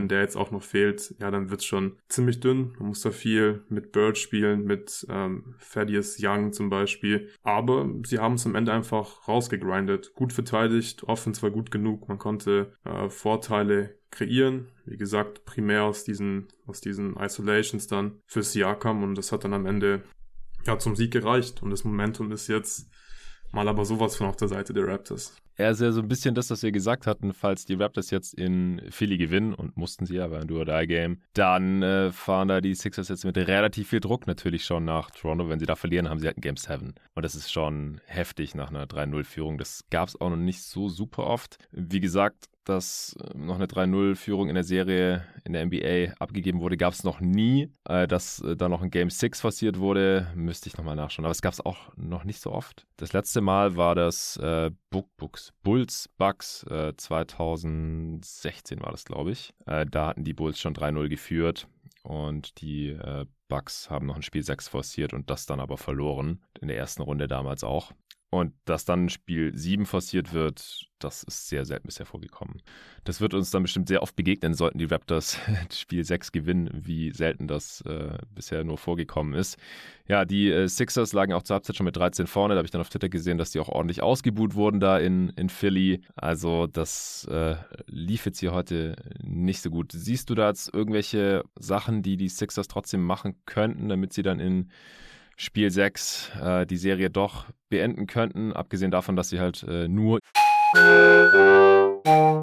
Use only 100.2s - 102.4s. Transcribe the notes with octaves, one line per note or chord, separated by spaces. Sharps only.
G#5
F3 G#4 F#6
G2 G4
D#3 G5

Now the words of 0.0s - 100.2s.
wenn der jetzt auch noch fehlt, ja, dann wird's schon ziemlich dünn. Man muss da viel mit Bird spielen, mit ähm, Thaddeus Young zum Beispiel. Aber sie haben es am Ende einfach rausgegrindet. Gut verteidigt, Offense war gut genug. Man konnte äh, Vorteile kreieren. Wie gesagt, primär aus diesen, aus diesen Isolations dann für Siakam und das hat dann am Ende ja zum Sieg gereicht und das Momentum ist jetzt mal aber sowas von auf der Seite der Raptors. Er ist ja so ein bisschen das, was wir gesagt hatten, falls die Raptors jetzt in Philly gewinnen und mussten sie ja, war ein Do-or-Die-Game, dann äh, fahren da die Sixers jetzt mit relativ viel Druck natürlich schon nach Toronto. Wenn sie da verlieren, haben sie halt ein Game 7. Und das ist schon heftig nach einer 3-0-Führung. Das gab es auch noch nicht so super oft. Wie gesagt, dass äh, noch eine 3-0-Führung in der Serie in der NBA abgegeben wurde, gab es noch nie. Äh, dass äh, da noch ein Game 6 forciert wurde, müsste ich nochmal nachschauen. Aber es gab es auch noch nicht so oft. Das letzte Mal war das äh, Book Books, Bulls Bucks äh, 2016 war das, glaube ich. Äh, da hatten die Bulls schon 3-0 geführt und die äh, Bucks haben noch ein Spiel 6 forciert und das dann aber verloren. In der ersten Runde damals auch. Und dass dann Spiel 7 forciert wird, das ist sehr selten bisher vorgekommen. Das wird uns dann bestimmt sehr oft begegnen, sollten die Raptors Spiel 6 gewinnen, wie selten das äh, bisher nur vorgekommen ist. Ja, die äh, Sixers lagen auch zur Halbzeit schon mit 13 vorne. Da habe ich dann auf Twitter gesehen, dass die auch ordentlich ausgebuht wurden da in, in Philly. Also das äh, lief jetzt hier heute nicht so gut. Siehst du da jetzt irgendwelche Sachen, die die Sixers trotzdem machen könnten, damit sie dann in Spiel 6 äh, die Serie doch beenden könnten, abgesehen davon, dass sie halt äh, nur